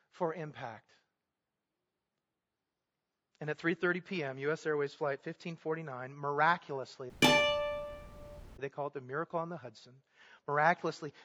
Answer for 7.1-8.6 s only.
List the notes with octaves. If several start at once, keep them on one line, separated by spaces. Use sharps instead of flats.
D5 A5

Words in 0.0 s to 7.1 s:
for impact. And at 3:30 p.m., U.S. Airways flight 1549 miraculously,